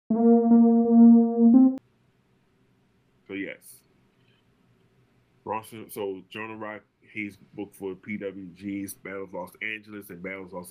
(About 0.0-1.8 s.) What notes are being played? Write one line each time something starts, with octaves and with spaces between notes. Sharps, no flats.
A3
A#3
A#3
A#3
C4